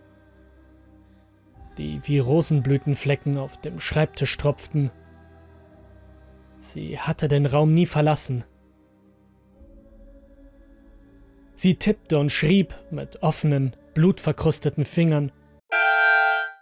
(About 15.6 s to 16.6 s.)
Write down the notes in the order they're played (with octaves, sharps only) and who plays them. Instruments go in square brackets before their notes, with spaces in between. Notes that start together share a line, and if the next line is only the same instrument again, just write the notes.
[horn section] A4 E5 F5 G5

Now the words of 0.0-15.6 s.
Die wie Rosenblütenflecken auf dem Schreibtisch tropften. Sie hatte den Raum nie verlassen. Sie tippte und schrieb mit offenen, blutverkrusteten Fingern,